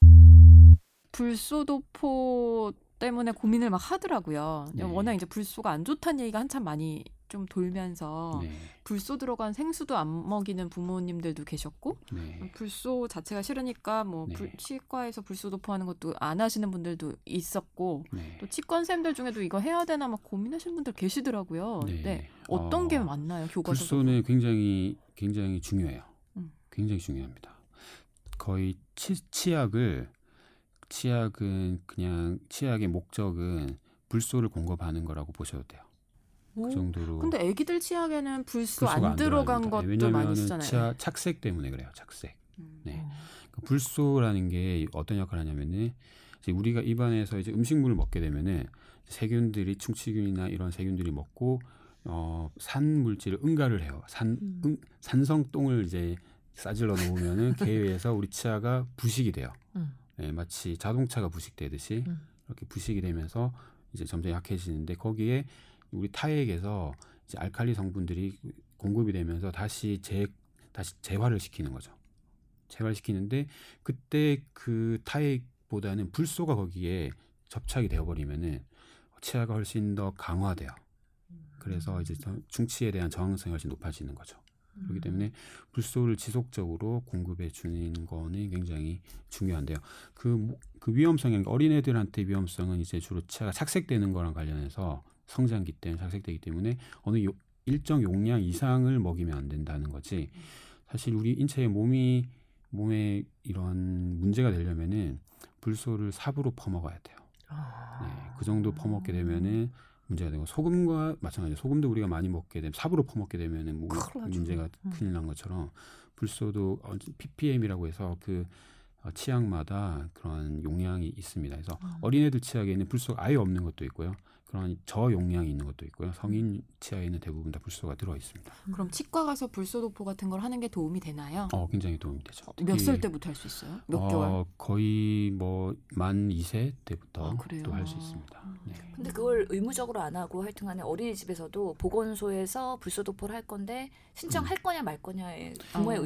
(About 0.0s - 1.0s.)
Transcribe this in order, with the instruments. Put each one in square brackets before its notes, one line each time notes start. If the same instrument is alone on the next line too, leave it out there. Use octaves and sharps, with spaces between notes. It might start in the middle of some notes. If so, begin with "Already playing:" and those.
[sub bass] E2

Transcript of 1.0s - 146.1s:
불소도포 때문에 고민을 막 하더라고요. 네. 워낙 이제 불소가 안 좋다는 얘기가 한참 많이 좀 돌면서 네. 불소 들어간 생수도 안 먹이는 부모님들도 계셨고 네. 불소 자체가 싫으니까 뭐 네. 불, 치과에서 불소 도포하는 것도 안 하시는 분들도 있었고 네. 또 치과생들 중에도 이거 해야 되나 막 고민하시는 분들 계시더라고요. 네, 네. 어떤 어, 게 맞나요 교과서? 불소는 굉장히 굉장히 중요해요. 음. 굉장히 중요합니다. 거의 치, 치약을 치약은 그냥 치약의 목적은 불소를 공급하는 거라고 보셔도 돼요. 그 정도로. 근데 아기들 치약에는 불소 안, 안 들어간 것도 많이 쓰잖아요. 치약 착색 때문에 그래요. 착색. 음. 네. 그 불소라는 게 어떤 역할을 하냐면은 이제 우리가 입안에서 이제 음식물을 먹게 되면은 세균들이 충치균이나 이런 세균들이 먹고 어, 산 물질을 응가를 해요. 산, 음. 응, 산성똥을 이제 싸질러 놓으면은 개에서 우리 치아가 부식이 돼요. 음. 네, 마치 자동차가 부식되듯이 음. 이렇게 부식이 되면서 이제 점점 약해지는데 거기에 우리 타액에서 이제 알칼리 성분들이 공급이 되면서 다시 재 다시 재활을 시키는 거죠. 재활시키는데 그때 그 타액 보다는 불소가 거기에 접착이 되어버리면은 치아가 훨씬 더 강화돼요. 그래서 이제 충치에 대한 저항성이 훨씬 높아지는 거죠. 그렇기 때문에 불소를 지속적으로 공급해 주는 거는 굉장히 중요한데요. 그, 그 위험성이 어린애들한테 위험성은 이제 주로 치아가 착색되는 거랑 관련해서 성장기 때문에 착색되기 때문에 어느 요, 일정 용량 이상을 먹이면 안 된다는 거지. 사실 우리 인체의 몸이 몸에 이런 문제가 되려면은 불소를 삽으로 퍼먹어야 돼요. 네, 그 정도 퍼먹게 되면은 문제가 되고 소금과 마찬가지로 소금도 우리가 많이 먹게 되면 삽으로 퍼먹게 되면은 뭐 문제가 음. 큰일 난 것처럼 불소도 ppm이라고 해서 그 어, 치약마다 그런 용량이 있습니다. 그래서 음. 어린애들 치약에는 불소가 아예 없는 것도 있고요. 그런 저용량이 있는 것도 있고요. 성인 치아에는 대부분 다 불소가 들어 있습니다. 그럼 치과 가서 불소 도포 같은 걸 하는 게 도움이 되나요? 어, 굉장히 도움이 되죠. 몇 살 때부터 할 수 있어요? 몇 어, 개월? 거의 뭐 만 2세 때부터 아, 또할 수 있습니다. 네. 근데 그걸 의무적으로 안 하고 하여튼 간에 어린이집에서도 보건소에서 불소 도포를 할 건데 신청할 음. 거냐 말 거냐에 부모의 어.